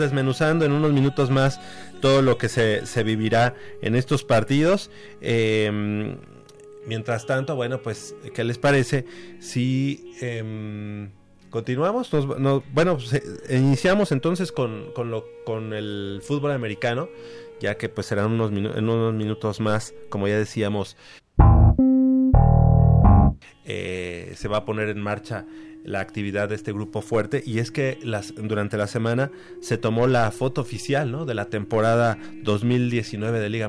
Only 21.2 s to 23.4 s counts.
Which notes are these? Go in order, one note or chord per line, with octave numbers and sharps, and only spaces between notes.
G#1 D#2 A2
C4
D#1
F#1 C#2 G2